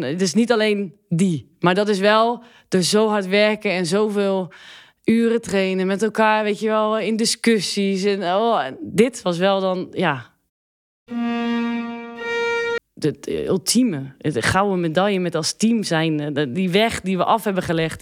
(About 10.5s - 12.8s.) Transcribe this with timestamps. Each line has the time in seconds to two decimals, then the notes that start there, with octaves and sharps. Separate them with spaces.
11.13 A#3
12.19 A#4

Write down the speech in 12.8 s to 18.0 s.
de, de ultieme. De gouden medaille met als team zijn. eh, Die weg die we af hebben gelegd.